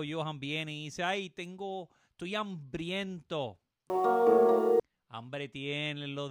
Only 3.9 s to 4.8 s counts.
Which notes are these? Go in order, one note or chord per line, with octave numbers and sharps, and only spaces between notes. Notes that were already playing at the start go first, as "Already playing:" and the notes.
Already playing: F#3
A#3
A2
A#3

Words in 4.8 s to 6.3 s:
Hambre tienen los